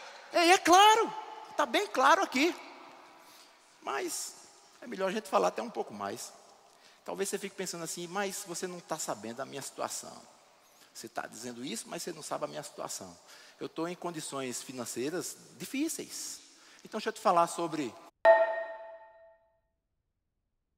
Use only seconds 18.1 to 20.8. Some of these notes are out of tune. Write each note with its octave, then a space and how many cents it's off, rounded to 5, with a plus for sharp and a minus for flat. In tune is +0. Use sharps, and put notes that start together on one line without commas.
E5 +0 A5 +0